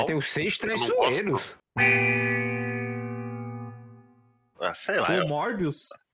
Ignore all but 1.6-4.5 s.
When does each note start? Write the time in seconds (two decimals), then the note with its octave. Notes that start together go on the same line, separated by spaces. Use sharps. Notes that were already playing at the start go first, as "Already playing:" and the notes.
1.77 A#2 B3 G4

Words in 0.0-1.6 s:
vai ter os seis Eu traiçoeiros.